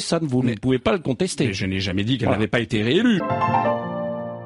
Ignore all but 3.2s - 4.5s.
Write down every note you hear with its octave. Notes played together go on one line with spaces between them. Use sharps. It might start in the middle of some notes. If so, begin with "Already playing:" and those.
Already playing: G2 A3 C4 C5 E5
A#2 F5 A5
A5 C6
A#2
G5 A#5
A#3 D5
F3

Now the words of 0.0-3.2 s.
Ça, vous ne pouvez pas le contester. je n'ai jamais dit qu'elle n'avait pas été réélue.